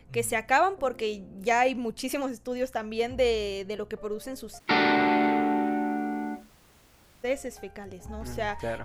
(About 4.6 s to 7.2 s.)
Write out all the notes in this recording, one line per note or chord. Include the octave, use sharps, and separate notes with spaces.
A3 D4 F#4 G4 A4 A#4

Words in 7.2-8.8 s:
heces fecales, ¿no? O sea, claro.